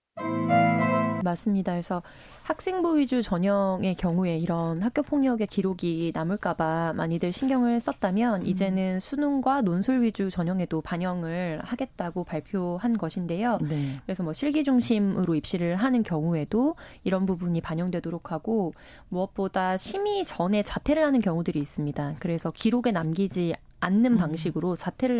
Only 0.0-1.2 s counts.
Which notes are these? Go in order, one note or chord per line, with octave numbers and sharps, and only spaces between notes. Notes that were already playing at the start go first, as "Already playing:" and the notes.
A2 E3 B3 E4 C5 E5
D5 F5
C5 E5